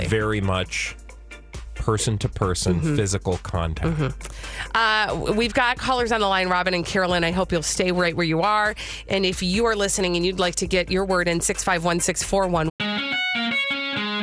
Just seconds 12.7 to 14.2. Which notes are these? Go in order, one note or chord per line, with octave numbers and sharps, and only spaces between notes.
G#3
C#4
F#5
A#3
C#5
C#4
G#3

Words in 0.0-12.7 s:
It's very much person to person Mhm. physical contact. Uh, we've got callers on the line, Robin and Carolyn. I hope you'll stay right where you are. And if you are listening and you'd like to get your word in 651 641